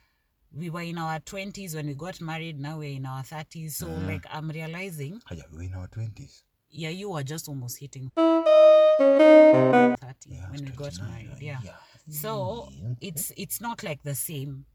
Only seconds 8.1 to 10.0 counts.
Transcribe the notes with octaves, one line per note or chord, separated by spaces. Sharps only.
E4
D#5
C#4
D#4
C3
B3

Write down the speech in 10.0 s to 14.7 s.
30 Yeah, when we got married. yeah. yeah, so it's it's not like the same.